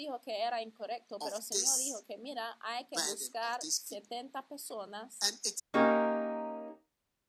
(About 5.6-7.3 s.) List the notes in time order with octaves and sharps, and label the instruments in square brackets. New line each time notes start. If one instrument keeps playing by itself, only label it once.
[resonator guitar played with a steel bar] A#3 C#4 D#4 G4 A#4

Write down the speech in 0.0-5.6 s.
dijo que era incorrecto, pero el Señor dijo que, mira, hay que buscar 70 personas